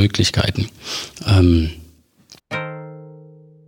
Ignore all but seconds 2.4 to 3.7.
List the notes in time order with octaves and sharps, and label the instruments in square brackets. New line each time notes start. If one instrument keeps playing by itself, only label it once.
[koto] D#3 A4 A#4 C5